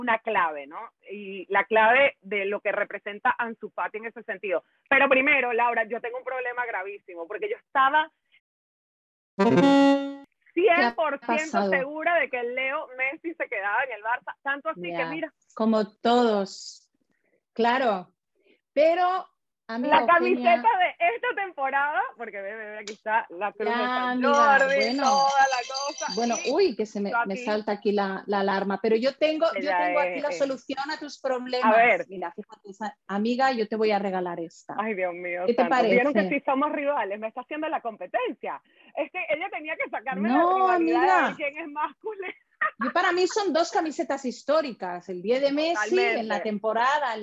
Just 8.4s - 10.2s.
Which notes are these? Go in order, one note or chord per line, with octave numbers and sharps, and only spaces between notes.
G3
A#3
C3
F3
C#4